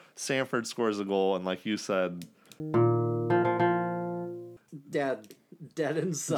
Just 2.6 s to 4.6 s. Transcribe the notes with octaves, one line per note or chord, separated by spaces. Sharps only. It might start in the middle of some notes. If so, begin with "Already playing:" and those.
Already playing: D#3
A#2
F3
F3
F3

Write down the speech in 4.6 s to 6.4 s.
Dead. Dead inside.